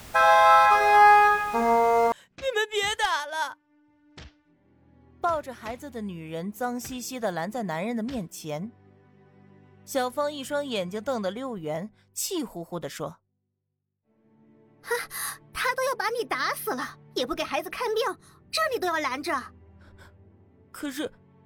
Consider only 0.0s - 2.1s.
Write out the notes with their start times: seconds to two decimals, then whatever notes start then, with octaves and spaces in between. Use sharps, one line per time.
0.15 C5 E5 G#5
0.71 G#4 G#5
1.54 A#3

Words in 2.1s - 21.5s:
你们别打了！抱着孩子的女人脏兮兮的拦在男人的面前。小芳一双眼睛瞪得溜圆，气呼呼的说：“哈，他都要把你打死了，也不给孩子看病，这你都要拦着？可是，